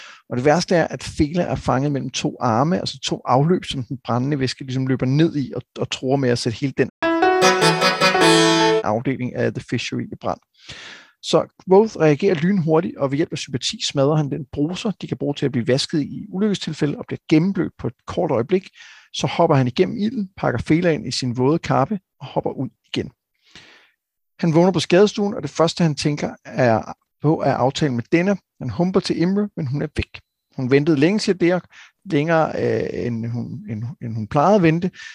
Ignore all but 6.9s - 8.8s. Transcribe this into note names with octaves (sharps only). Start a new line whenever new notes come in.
E4
F#4
F#3 B3
E3 A3
F#3 B3
F#3 B3
F#4
E3 A3 E4
A4